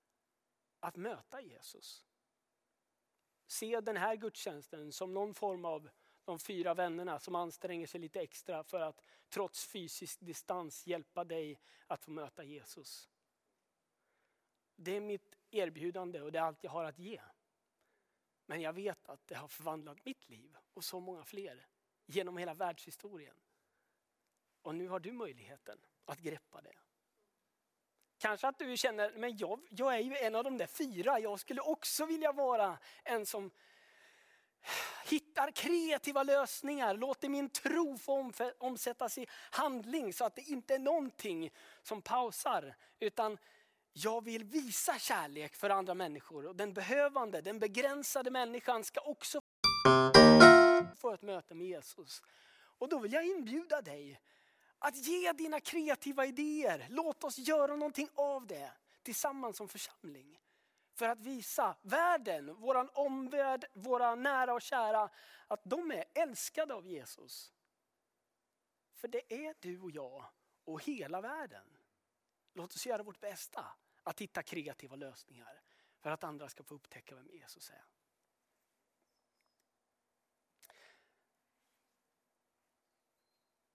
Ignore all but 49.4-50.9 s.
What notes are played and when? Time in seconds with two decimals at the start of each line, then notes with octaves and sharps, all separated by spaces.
49.64 D6
49.85 C3
50.14 D#2 G4 A#5 B5
50.40 F4 E5 F#5 A#5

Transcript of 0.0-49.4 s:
att möta Jesus. Se den här gudstjänsten som någon form av de fyra vännerna som anstränger sig lite extra för att trots fysisk distans hjälpa dig att få möta Jesus. Det är mitt erbjudande och det är allt jag har att ge. Men jag vet att det har förvandlat mitt liv och så många fler genom hela världshistorien. Och nu har du möjligheten att greppa det. Kanske att du känner, men jag, jag är ju en av de där fyra, jag skulle också vilja vara en som hittar kreativa lösningar, låter min tro få omsättas i handling så att det inte är någonting som pausar. Utan jag vill visa kärlek för andra människor och den behövande, den begränsade människan ska också